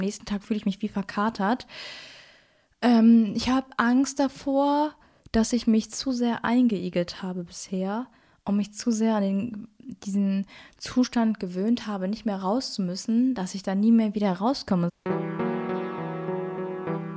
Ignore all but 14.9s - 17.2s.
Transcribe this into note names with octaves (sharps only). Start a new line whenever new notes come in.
F#3
E3 G3
F#3 A#3
F#3
E3
F#3
F#3
E3 G3